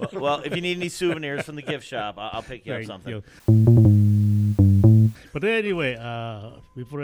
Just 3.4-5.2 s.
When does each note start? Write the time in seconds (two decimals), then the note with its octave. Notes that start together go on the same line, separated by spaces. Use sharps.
3.48 A2
3.67 A#2
3.77 A2
3.85 G#2
4.59 G2
4.84 A2